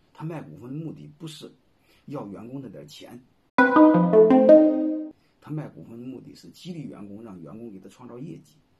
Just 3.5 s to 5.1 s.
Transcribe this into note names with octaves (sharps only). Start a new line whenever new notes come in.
C4 B4
D#4
F3
A3
C4
D#4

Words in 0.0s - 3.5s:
他卖股份的目的不是要员工那点钱，